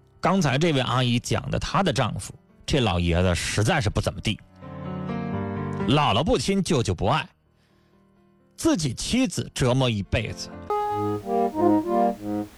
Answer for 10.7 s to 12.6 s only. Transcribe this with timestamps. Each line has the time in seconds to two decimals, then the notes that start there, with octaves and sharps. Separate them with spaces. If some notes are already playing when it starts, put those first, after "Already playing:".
Already playing: G#4
10.90 G#2
11.21 G3 A#3
11.52 G#2 D#4
11.60 F4
11.66 D#4
11.84 G3 A#3 F4
12.16 G#2